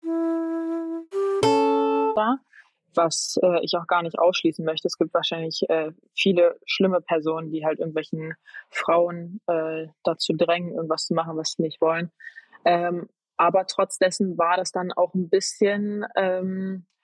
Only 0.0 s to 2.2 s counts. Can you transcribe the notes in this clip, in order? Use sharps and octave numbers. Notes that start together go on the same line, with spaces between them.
E4
G4
C#4 A4